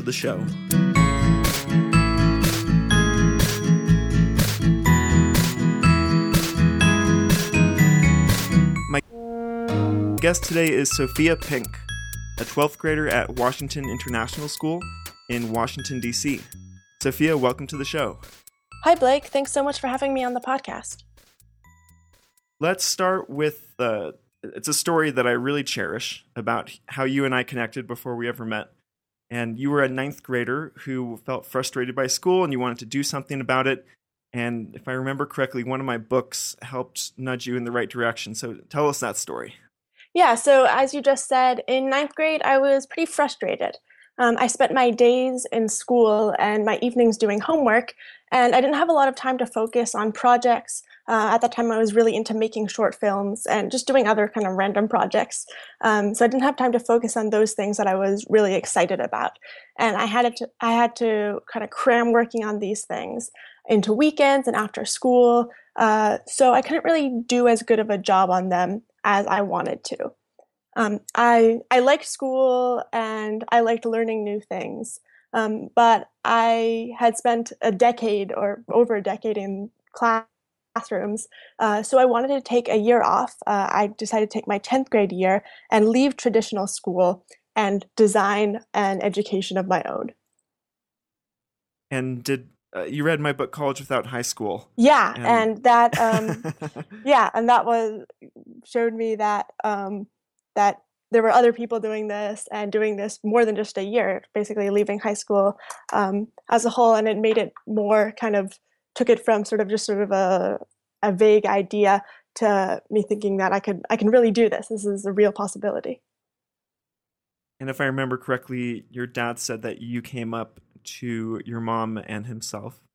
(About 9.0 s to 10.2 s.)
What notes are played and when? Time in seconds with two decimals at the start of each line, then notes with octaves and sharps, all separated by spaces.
9.12 A#3
9.68 G#2 D#4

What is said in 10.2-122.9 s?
guest today is Sophia Pink, a 12th grader at Washington International School in Washington, D.C. Sophia, welcome to the show. Hi, Blake. Thanks so much for having me on the podcast. Let's start with uh, it's a story that I really cherish about how you and I connected before we ever met. And you were a ninth grader who felt frustrated by school and you wanted to do something about it. And if I remember correctly, one of my books helped nudge you in the right direction. So tell us that story. Yeah, so as you just said, in ninth grade, I was pretty frustrated. Um, I spent my days in school and my evenings doing homework, and I didn't have a lot of time to focus on projects. Uh, at that time, I was really into making short films and just doing other kind of random projects. Um, so I didn't have time to focus on those things that I was really excited about, and I had to I had to kind of cram working on these things into weekends and after school. Uh, so I couldn't really do as good of a job on them as I wanted to. Um, I I liked school and I liked learning new things, um, but I had spent a decade or over a decade in classrooms, uh, so I wanted to take a year off. Uh, I decided to take my tenth grade year and leave traditional school and design an education of my own. And did uh, you read my book College Without High School? Yeah, and, and that um, yeah, and that was showed me that um, that there were other people doing this and doing this more than just a year, basically leaving high school um, as a whole, and it made it more kind of took it from sort of just sort of a a vague idea to me thinking that I could I can really do this. This is a real possibility. And if I remember correctly, your dad said that you came up to your mom and himself